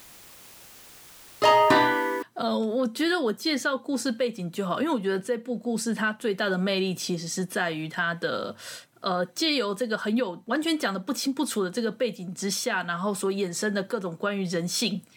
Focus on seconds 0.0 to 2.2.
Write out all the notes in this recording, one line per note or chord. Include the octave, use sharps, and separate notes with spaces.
G#4 D#5 A#5
B3 D4 E4 G4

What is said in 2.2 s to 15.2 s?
呃，我觉得我介绍故事背景就好，因为我觉得这部故事它最大的魅力其实是在于它的。呃，借由这个很有完全讲得不清不楚的这个背景之下，然后所衍生的各种关于人性